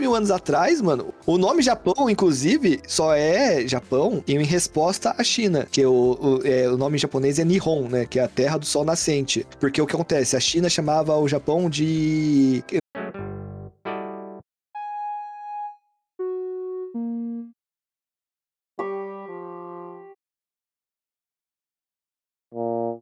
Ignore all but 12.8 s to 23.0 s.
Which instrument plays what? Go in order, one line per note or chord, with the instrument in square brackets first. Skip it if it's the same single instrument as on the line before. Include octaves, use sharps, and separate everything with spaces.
[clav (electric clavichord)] F#3 G#3 A3 C#4
G1 G3
G3 E4 F#4 A4 D5 D#5
[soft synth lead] G#5
F#4
A#3
[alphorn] G3 [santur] G4 C#6
[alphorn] F3
[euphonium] A#2